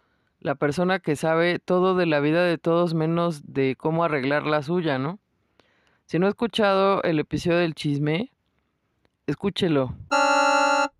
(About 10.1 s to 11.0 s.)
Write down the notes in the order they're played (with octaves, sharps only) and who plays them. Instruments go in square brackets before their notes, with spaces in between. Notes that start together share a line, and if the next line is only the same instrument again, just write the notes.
[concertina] C#4 D4 E6 F6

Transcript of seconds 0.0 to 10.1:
la persona que sabe todo de la vida de todos menos de cómo arreglar la suya, ¿no? Si no ha escuchado el episodio del chisme, escúchelo,